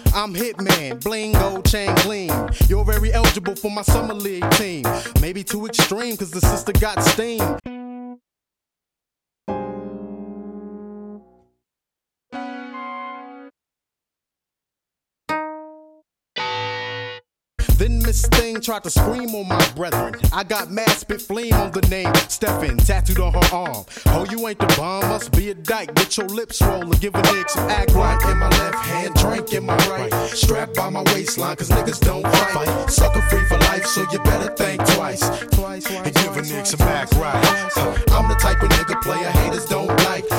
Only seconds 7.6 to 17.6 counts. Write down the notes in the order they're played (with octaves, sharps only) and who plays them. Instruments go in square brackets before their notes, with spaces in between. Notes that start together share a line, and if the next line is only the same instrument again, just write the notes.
[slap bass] B3
[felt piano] B1 C5 G#5 [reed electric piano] G3 D4 G4 [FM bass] G#3
[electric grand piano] B3 C#4 F#5 [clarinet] B4
[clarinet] C6
[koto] D#4
[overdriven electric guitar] B4 A5